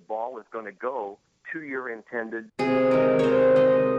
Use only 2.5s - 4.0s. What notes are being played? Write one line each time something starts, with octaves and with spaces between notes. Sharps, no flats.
C3 G#4
D#3 G#3 A#4
C3 C5 C#5
D#3 G#3 D#5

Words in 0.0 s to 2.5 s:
ball is going to go to your intended